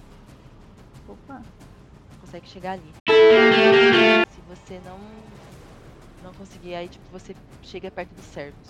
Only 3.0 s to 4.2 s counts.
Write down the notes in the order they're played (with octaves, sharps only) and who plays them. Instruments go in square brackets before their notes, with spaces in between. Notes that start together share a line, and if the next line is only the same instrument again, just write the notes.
[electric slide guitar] E4 [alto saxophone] A4
[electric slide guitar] A#3
[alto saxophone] G4
[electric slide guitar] A3
[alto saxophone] G4
[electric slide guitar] A#3
[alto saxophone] G4
[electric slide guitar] A3 [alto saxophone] F4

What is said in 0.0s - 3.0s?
Opa. Consegue chegar ali.